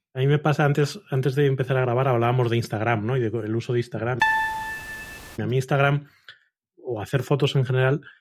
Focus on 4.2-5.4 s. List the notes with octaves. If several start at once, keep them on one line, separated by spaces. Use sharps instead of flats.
A5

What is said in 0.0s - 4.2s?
A mí me pasa antes, antes de empezar a grabar, hablábamos de Instagram, ¿no? Y del uso de Instagram.